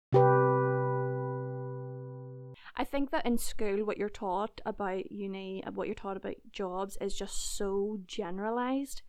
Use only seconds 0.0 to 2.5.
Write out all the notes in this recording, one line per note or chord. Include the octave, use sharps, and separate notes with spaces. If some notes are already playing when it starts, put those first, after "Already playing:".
C3 G4 B4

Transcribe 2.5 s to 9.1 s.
I think that in school, what you're taught about uni, what you're taught about jobs is just so generalized.